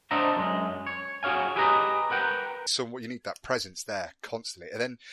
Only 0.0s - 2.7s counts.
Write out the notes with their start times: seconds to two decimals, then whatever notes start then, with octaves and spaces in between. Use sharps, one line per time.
0.11 D4 C5 D#5 E5 F#5 A#5
0.37 F#2 G#3
0.87 C#5
1.23 F#4 G#4 C#5 F5 G#5
1.56 E4 G4 G#4 B4 D#5 A#5
2.10 A#4 B4 F#5 G5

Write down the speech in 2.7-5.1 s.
someone. You need that presence there constantly, and then